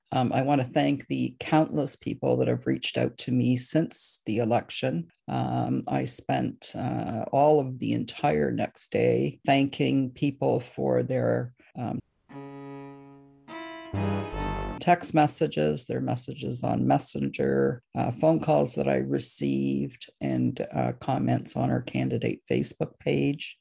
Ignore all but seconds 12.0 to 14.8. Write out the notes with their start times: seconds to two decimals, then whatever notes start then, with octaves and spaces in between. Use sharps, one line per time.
12.29 C#3
13.48 E4 F4
13.93 G2 E3 D#4 G#4
14.33 G1 G2 D#3 A4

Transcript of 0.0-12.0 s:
Um, I want to thank the countless people that have reached out to me since the election. Um, I spent uh, all of the entire next day thanking people for their um,